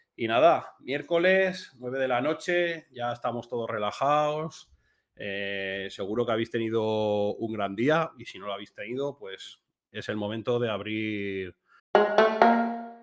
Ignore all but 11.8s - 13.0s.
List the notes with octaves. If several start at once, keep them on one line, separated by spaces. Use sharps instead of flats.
G#3
A3
A#3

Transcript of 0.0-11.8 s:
Y nada, miércoles, 9 de la noche, ya estamos todos relajados. Eh, seguro que habéis tenido un gran día y si no lo habéis tenido, pues es el momento de abrir